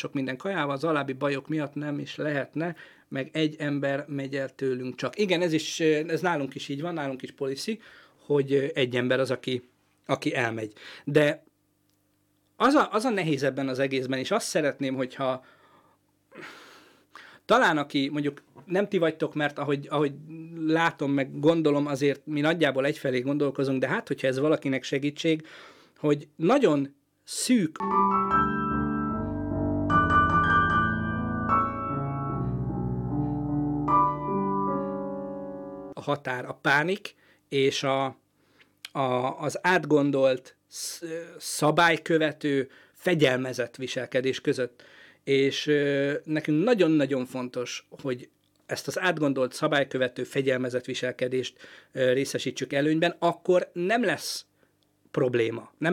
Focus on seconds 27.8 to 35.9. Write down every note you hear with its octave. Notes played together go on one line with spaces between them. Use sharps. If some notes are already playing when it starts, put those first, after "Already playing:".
Already playing: G3 A5 C#6
G3 B5 D6
C#6 E6
D2 E6 G6
D2
G1
G1
E2 D6 F#6
D6 F#6
E2 D6 F#6
G6
D6 F#6
A2 D6 F#6
B3
C#4 C#6 E6
C#3
B1
B1
D3
D3
D4 B5 D6
G3
C#4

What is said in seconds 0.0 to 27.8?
sok minden kajával, az alábbi bajok miatt nem is lehetne, meg egy ember megy el tőlünk csak. Igen, ez is, ez nálunk is így van, nálunk is policy, hogy egy ember az, aki, aki elmegy. De az a, az a nehéz ebben az egészben, és azt szeretném, hogyha talán aki mondjuk nem ti vagytok, mert ahogy, ahogy látom, meg gondolom, azért mi nagyjából egyfelé gondolkozunk, de hát, hogyha ez valakinek segítség, hogy nagyon szűk